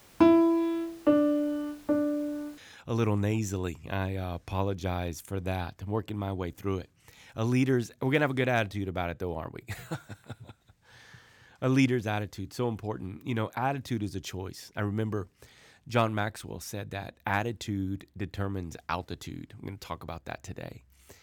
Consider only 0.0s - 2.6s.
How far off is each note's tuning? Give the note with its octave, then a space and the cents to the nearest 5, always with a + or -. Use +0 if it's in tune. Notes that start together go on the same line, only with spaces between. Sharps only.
E4 +15
D4 +5
D4 +5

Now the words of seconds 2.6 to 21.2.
a little nasally, I uh, apologize for that. I'm working my way through it. A leader's, we're going to have a good attitude about it, though, aren't we? a leader's attitude, so important. You know, attitude is a choice. I remember John Maxwell said that attitude determines altitude. I'm going to talk about that today.